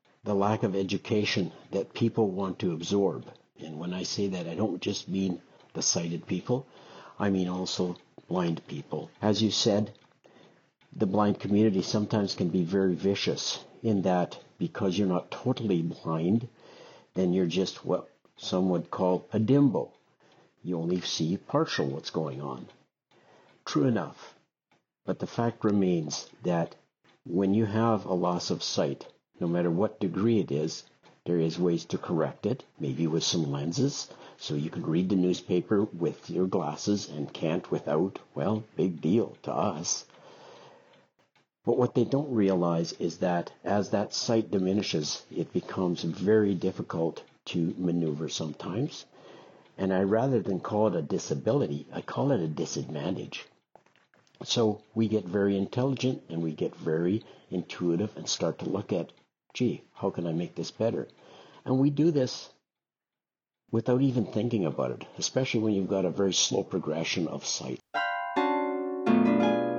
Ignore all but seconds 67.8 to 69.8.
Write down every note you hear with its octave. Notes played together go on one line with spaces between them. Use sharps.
F5 G5 B5 C6 F6 F#6
C#4 D4 F#4 A5 C6
F#2 B2 A3 F4
D4 B4
F4 G#4 G#5